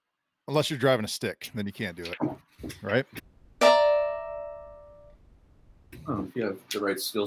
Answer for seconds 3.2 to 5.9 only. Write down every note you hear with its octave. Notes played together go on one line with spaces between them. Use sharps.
D5 E5 A#5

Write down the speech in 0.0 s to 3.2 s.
Unless you're driving a stick, then you can't do it. Right?